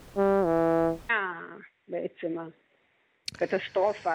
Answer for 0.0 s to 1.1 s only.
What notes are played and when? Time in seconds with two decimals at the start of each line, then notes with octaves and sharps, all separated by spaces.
0.17 G3
0.45 E3